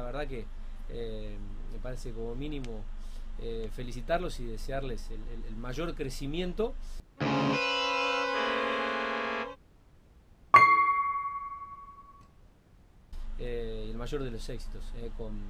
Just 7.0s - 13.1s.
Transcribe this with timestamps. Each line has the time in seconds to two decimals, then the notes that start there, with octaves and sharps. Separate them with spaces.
7.21 D2 C#3 C#4 C5
7.53 B4 F5 E6
8.33 A3 A#3 G#4
10.54 C#6 C7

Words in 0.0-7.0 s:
verdad que eh, me parece como mínimo eh, felicitarlos y desearles el, el- el mayor crecimiento